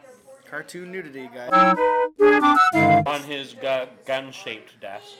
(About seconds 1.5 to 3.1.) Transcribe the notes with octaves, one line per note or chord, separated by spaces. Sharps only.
F#3 D#4 E4 C#5 G5 E6
D#4 B4
D4 G4 G#4
C4 D4 D6
F#5 E6
G2 D3 D#3 G#3 E4 F5